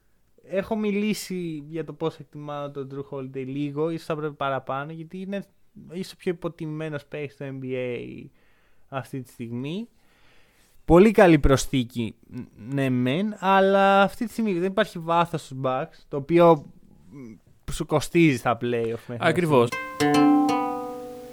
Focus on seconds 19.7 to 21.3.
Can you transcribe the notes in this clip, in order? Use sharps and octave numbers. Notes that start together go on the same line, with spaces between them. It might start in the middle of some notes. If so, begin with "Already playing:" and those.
C5
D3
C4
B3